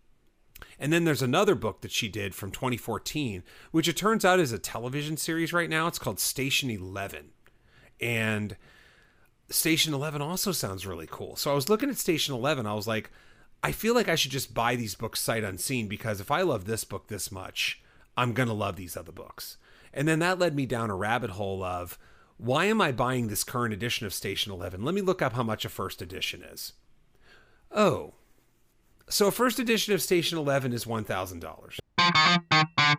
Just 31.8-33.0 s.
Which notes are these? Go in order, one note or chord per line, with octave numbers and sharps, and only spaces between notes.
F3
D#3
F3
D#3
D3